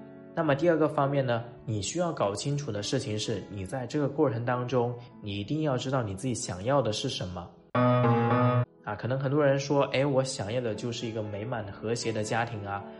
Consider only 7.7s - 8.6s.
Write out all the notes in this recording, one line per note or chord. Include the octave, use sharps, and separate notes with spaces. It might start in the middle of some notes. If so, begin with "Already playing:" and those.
B2
A#2
B2